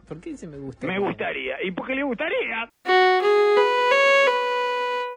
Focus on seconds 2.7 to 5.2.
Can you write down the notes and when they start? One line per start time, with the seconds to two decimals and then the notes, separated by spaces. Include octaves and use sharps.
2.86 F#4
3.22 G#4
3.57 B4
3.91 C#5
4.27 B4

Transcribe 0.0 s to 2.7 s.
¿Por qué dice me gusta? Me gustaría. ¿Y por qué le gustaría?